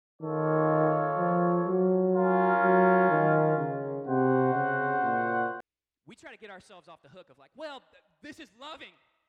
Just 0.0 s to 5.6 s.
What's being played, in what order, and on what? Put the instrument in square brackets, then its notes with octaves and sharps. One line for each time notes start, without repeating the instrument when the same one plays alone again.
[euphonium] D#3 [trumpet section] A#3 F4 A4 C#5
[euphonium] F3
F#3
[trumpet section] C#4 F4 A#4
[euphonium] F#3
D#3
C#3
[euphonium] C3 [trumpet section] F#4 C5 F#5
[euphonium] C#3
A#2